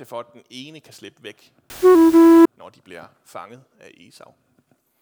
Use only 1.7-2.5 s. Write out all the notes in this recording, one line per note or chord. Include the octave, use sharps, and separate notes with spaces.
F#4
E4
E4